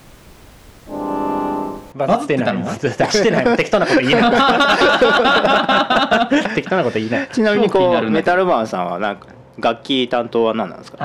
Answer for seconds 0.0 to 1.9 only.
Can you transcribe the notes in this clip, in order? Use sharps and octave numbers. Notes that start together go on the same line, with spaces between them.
A#2 E3 G3 G#3 C4 D4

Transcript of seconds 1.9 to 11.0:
バズってない。ババズってしてない。適当なこと言えない。適当なこと言いない。ちなみに超気になるなこうメタルマンさんはなんか楽器担当は何なんですか？